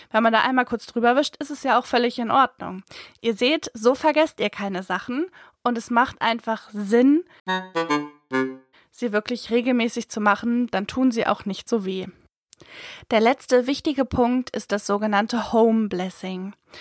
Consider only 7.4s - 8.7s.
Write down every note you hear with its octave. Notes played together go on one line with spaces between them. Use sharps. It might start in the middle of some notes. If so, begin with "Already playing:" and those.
F#3
E3
D3
C3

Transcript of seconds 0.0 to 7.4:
Wenn man da einmal kurz drüber wischt, ist es ja auch völlig in Ordnung. Ihr seht, so vergesst ihr keine Sachen und es macht einfach Sinn,